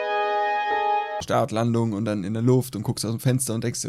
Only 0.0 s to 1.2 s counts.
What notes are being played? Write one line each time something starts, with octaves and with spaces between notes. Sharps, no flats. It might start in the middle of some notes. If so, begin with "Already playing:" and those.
Already playing: G#4 B4 D#5 G#5
A4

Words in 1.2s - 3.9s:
Start, Landung und dann in der Luft und guckst aus dem Fenster und denkst so,